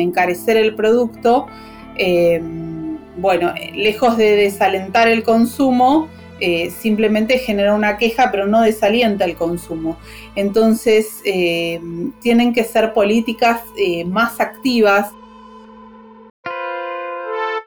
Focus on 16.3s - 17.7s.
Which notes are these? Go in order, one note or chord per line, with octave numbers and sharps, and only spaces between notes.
F4 B4 C5
A4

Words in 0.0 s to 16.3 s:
encarecer el producto, eh, bueno, lejos de desalentar el consumo, eh, simplemente genera una queja, pero no desalienta el consumo. Entonces, eh, tienen que ser políticas más activas